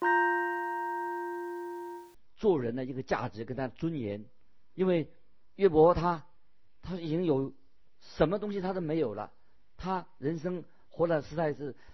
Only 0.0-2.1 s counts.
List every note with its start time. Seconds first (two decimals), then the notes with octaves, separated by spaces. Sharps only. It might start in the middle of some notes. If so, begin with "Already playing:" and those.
0.02 F4 A#5 G6 A#6